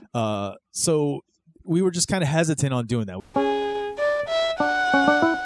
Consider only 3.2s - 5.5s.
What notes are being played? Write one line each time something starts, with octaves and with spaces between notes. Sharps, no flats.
C#4 G#4
D5
E5
D4 F#5
C#4
D4
E4